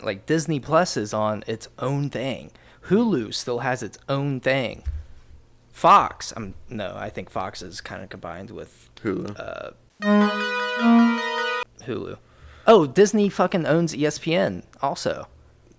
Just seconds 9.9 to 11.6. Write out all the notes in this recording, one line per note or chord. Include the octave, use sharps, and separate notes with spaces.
G#3 D#5
B4
B4
B4
A#3 A#4
A#4
D#5
B4